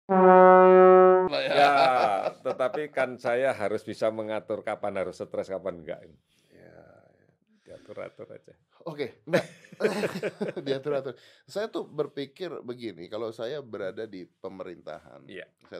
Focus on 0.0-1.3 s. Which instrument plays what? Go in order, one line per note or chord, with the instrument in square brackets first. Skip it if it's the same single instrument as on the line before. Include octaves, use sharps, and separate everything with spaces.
[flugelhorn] F#3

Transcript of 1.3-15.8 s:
lah ya. Ya, tetapi kan saya harus bisa mengatur kapan harus stres, kapan enggak. Diatur-atur aja. Oke, nah, diatur-atur. Saya tuh berpikir begini, kalau saya berada di pemerintahan, Iya. saya